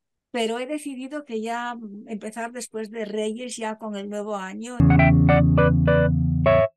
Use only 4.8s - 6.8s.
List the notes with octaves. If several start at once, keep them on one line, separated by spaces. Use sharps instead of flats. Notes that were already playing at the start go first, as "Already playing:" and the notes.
Already playing: E2 C#3
F#5
E5 G5
D5 F#5
B4 D5
B4 D5
C#5 E5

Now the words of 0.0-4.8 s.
pero he decidido que ya mm, empezar después de Reyes, ya con el nuevo año,